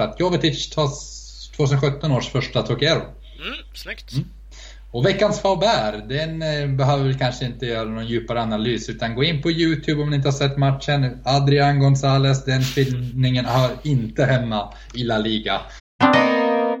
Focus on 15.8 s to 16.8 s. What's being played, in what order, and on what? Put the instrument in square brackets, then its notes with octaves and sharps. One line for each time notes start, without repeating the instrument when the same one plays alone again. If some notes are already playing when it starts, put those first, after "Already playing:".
[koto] B3 C4 D4
[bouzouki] A#3 B3 D#4 [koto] D#5